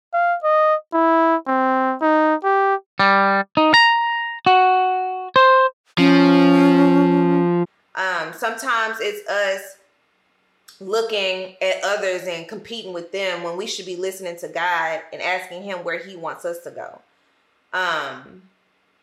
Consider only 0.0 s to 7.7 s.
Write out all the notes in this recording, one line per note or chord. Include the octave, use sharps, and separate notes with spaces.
F5
D#5
E4
C4
D#4
G4
G3
D#4
A#5
F#4
C5
F3 C#4